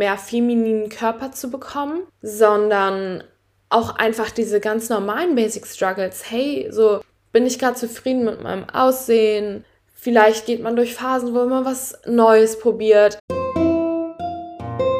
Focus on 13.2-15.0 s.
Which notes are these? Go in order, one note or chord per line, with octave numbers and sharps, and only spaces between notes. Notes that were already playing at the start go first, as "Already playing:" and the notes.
C5
E4
F5
A#2
C5